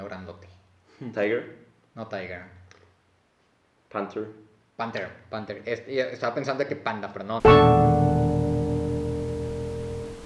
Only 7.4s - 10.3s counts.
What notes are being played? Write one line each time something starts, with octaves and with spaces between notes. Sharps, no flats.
E1 A#2 D#3 D4 A4 F#5 C#6 E7